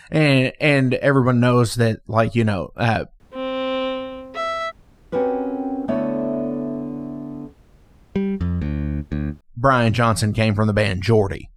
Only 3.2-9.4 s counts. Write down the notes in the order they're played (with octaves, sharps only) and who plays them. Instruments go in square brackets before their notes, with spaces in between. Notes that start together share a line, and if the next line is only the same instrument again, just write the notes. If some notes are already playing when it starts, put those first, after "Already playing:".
[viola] C4
E5
[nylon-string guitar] C4 C#4 F#4 G4 A#4 B4
D3 A3 B3 E4 C#5 D5
[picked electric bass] G3
F2
D2
D2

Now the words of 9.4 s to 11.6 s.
Brian Johnson came from the band Geordie.